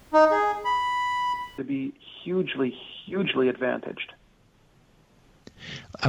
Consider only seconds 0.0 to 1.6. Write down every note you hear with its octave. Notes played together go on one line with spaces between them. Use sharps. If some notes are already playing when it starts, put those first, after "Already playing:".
D#4
G#4
B5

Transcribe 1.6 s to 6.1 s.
to be hugely, hugely advantaged. I